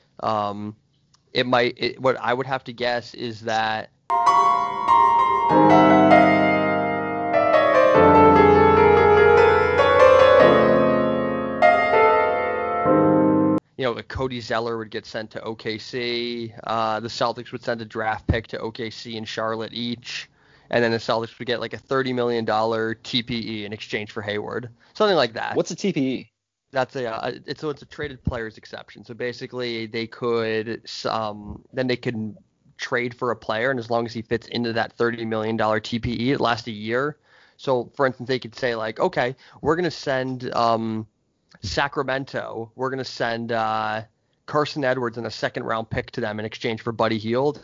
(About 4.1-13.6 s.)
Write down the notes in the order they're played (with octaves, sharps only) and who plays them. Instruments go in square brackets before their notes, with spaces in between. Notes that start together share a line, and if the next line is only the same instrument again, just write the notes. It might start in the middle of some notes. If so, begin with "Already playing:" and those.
Already playing: [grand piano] F5 A#5 C6
B5 C#6
A#5 C6
A#5 C6
G#2 D#3 G3 C4 G#5 A#5
E5 F#5
E5 F#5
D#5 F5
D5 E5
C#5 D#5
C5 D5
F2 D3 G3 A4 B4
A4
G#4
A4
G#4 A#4
G#4 A#4
G#4 A#4
A4 B4
B4 C#5
C5 D5
B4 C#5
C#3 F3 A3 C4 C#5 D#5
D#5 F5
A4 B4
G#2 D#3 G3 C4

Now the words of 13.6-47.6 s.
you know, Cody Zeller would get sent to OKC. Uh, the Celtics would send a draft pick to OKC and Charlotte each, and then the Celtics would get like a thirty million dollar TPE in exchange for Hayward, something like that. What's a TPE? That's a uh, it's so it's a traded players exception. So basically, they could um then they could trade for a player, and as long as he fits into that thirty million dollar TPE, it lasts a year. So for instance, they could say like, okay, we're gonna send um Sacramento, we're going to send uh, Carsen Edwards and a second round pick to them in exchange for Buddy Hield.